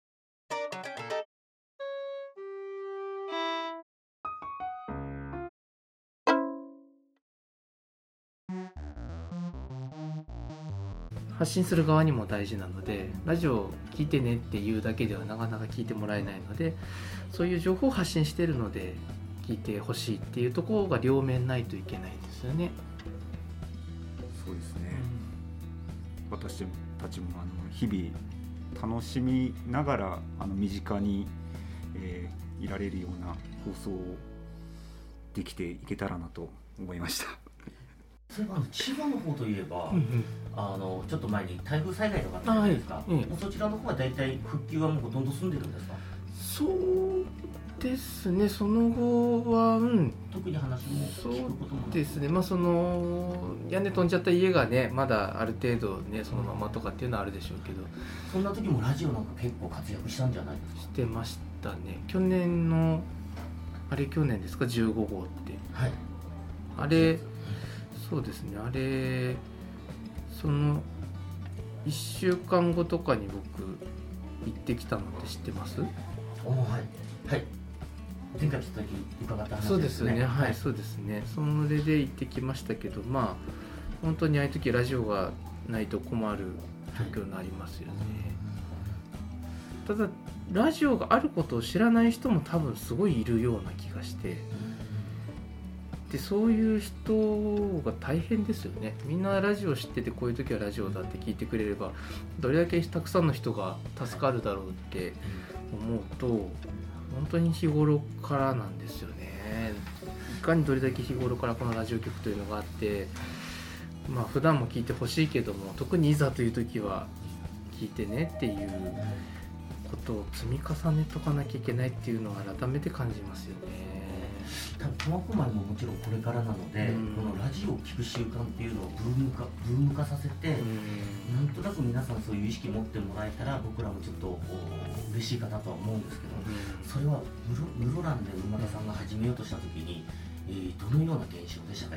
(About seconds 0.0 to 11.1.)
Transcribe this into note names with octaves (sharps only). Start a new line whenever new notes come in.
D4 A#4 D5
F#3
C#4 G5
A#2 A4
A3 D#4 G4 A4
C#5
G4
E4
D#6
C#6
F#5
C#2
F4
C#4 E4 C5
F#3
D2
A#1
E2
F3
C2
C3
D#3
A#1
D#3
G2
E1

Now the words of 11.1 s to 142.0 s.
発信する側にも大事なのでラジオ聞いてねっていうだけではなかなか聞いてもらえないのでそういう情報を発信してるので聞いてほしいっていうところが両面ないといけないですよね。私たちもあの日々楽しみながらあの身近に、えー、いられるような放送をできていけたらなと思いました。そういえば千葉の方といえば、うんうん、あのちょっと前に台風災害とかあったじゃないですか、はい。うん、そちらの方は大体復旧はもうほとんど済んでるんですか？そうですねその後は、うん、特に話も聞くこともそうですね。まあその屋根飛んじゃった家がねまだある程度ねそのままとかっていうのはあるでしょうけど、そんな時もラジオなんか結構活躍したんじゃないですか？してましたね。去年の あれ去年ですか？15号っ て。はい。あれそうですね。あれその 1週間後とかに僕 行ってきたのって知ってます？おはい。はい前回来た時伺った話ですね。そうですね。はい、そうですね。それで行ってきましたけどまあ本当にああいう時ラジオがないと困る状況になりますよね、ただラジオがあることを知らない人も多分すごいいるような気がして、でそういう人が大変ですよね。みんなラジオ知っててこういう時はラジオだって聞いてくれればどれだけたくさんの人が助かるだろうって思うと本当に日頃からなんですよねいかにどれだけ日頃からこのラジオ局というのがあってまあ普段も聞いてほしいけども特にいざという時は聞いてねっていうことを積み重ねとかなきゃいけないっていうのを改めて感じますよね。多分苫小牧ももちろんこれからなので、うん、このラジオを聴く習慣っていうのをブーム化ブーム化させて、うん、なんとなく皆さんそういう意識持ってもらえたら僕らもちょっと嬉しいかなとは思うんですけど、うん、それは室蘭で馬田さんが始めようとした時に、えー、どのような現象でしたか？